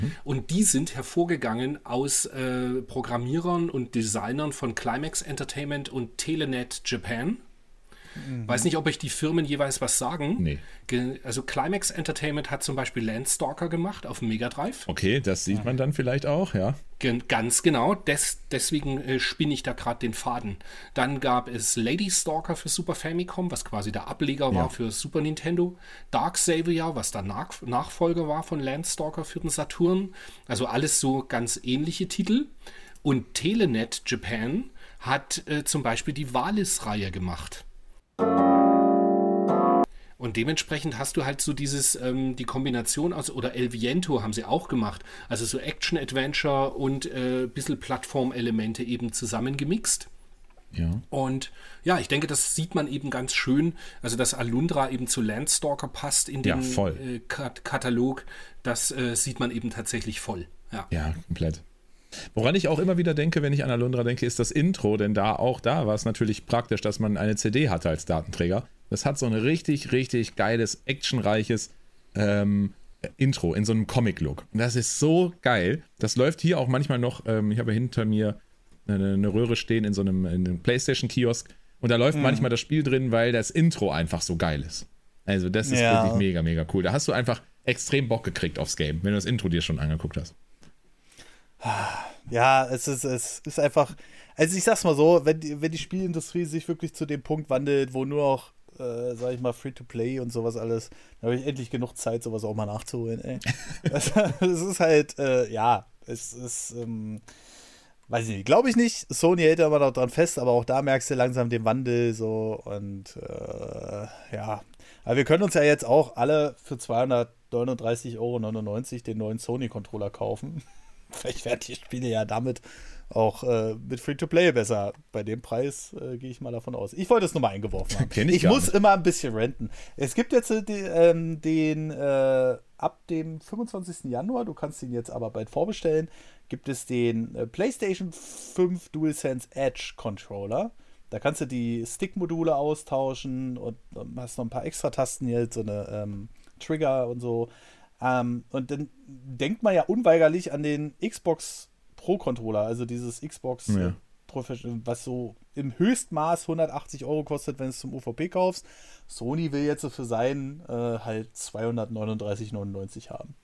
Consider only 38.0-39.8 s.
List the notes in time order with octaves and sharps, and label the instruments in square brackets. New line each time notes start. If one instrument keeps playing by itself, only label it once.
[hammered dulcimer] F#2 A3 F4
G3 D#5
F3 A3 B3 C#4